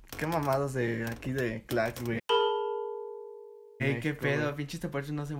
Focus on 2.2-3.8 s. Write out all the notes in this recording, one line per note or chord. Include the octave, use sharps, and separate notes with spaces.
G#4 A#4 A5 B5 F#7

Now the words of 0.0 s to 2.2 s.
qué mamados de aquí de Clax, güey.